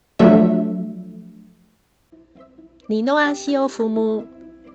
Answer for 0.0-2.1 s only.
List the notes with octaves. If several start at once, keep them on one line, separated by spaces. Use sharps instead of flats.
F3 F#3 A3 D4 E5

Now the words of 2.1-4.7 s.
二の足を踏む。